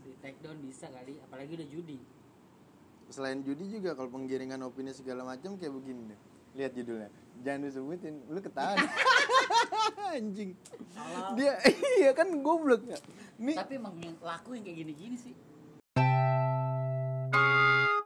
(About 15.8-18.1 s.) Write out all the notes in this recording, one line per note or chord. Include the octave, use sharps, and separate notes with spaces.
C3 E5 G5 A5
C#4 G#4 F5 C6 C#6 D#6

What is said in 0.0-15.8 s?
di take down bisa kali, apalagi udah judi. Selain judi juga kalau penggiringan opini segala macam kayak begini deh. Lihat judulnya. Jangan disebutin, lu ketawa. Anjing. Salah. Dia iya kan goblok ya. Nih Tapi emang yang laku yang kayak gini-gini sih.